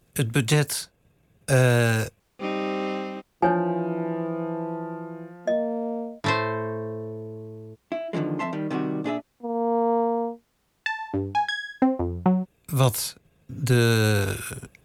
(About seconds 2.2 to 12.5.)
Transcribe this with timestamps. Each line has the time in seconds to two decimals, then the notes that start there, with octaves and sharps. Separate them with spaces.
2.39 G3 C4 D#4
3.42 E3 F3 D4 C#5 G#5
5.47 A#3 D#5
6.24 A2 A3 C5
7.92 E4
8.13 E2 D3 D#3 F3 G#3
8.39 F2 A3 E5 A5 C6
8.53 D#3 G3
8.70 C3 D#3 G3 F#4
9.04 A#2 D4 G#4 E5
9.43 A#3
10.86 A5
11.14 G2
11.35 G#5
11.49 G#6
11.82 C4
11.99 F2
12.26 F#3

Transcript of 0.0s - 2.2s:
het budget uh,